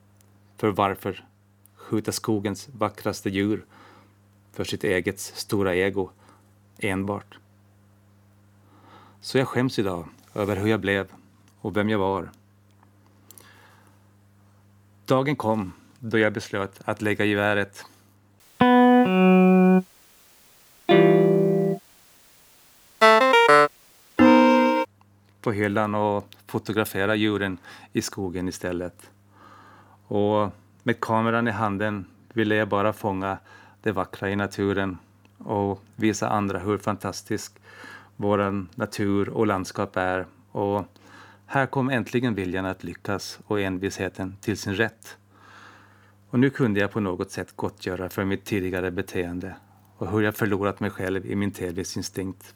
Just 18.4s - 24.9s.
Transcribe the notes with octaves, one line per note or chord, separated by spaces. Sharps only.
B3
F#3
E3 G3 F4
A3
C4
A#4
D3
B3 D#4 A#4 C5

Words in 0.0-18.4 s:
För varför skjuta skogens vackraste djur för sitt eget stora ego enbart? Så jag skäms idag över hur jag blev och vem jag var. Dagen kom då jag beslöt att lägga geväret